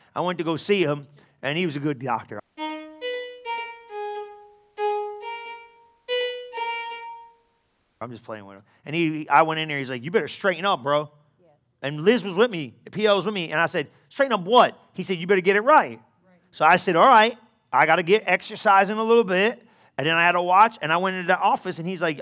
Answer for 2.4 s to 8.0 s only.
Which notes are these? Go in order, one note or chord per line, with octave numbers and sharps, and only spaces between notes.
D#4
B4
A#4
G#4
G#4
A#4
B4
A#4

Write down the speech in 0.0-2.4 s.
I went to go see him, and he was a good doctor.